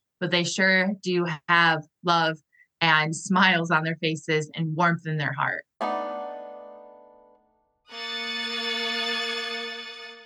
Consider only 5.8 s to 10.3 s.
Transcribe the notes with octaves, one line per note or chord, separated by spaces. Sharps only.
A3 B3 D4 D#4
A#3 D#6 F#6 A6 C#7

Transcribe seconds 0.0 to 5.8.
but they sure do have love and smiles on their faces and warmth in their heart.